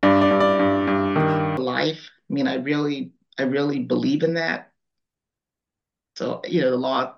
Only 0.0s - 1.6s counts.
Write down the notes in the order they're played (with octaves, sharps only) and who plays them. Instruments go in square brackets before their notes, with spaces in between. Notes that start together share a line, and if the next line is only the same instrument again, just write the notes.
[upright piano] G2 D5
D5
G2
D5
G2
G2
D#3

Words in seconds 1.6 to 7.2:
life. I mean, I really I really believe in that. So, you know, the law